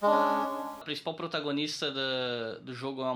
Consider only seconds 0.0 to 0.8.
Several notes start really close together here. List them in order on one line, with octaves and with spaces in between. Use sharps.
G#3 D4 C#4